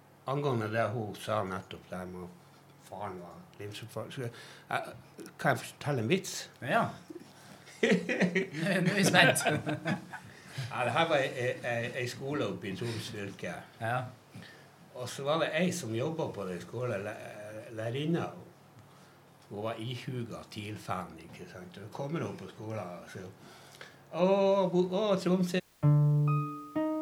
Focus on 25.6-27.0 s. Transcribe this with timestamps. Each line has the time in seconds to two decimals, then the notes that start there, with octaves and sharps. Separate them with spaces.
25.83 D3
26.27 D#6
26.76 D#4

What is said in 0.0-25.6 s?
angående det hun sa nettopp, der med faren var Glimt-supporter eh, Kan jeg fortelle en vits? Ja. Nå er vi spent. Ja, det her var ei, ei, ei skole oppe i Troms fylke. Ja. Og så var det ei som jobba på den skolen, læ- lærerinna. Hun var ihuga TIL-fan. ikke sant? Så kommer hun på skolen og sier å, å, Tromsø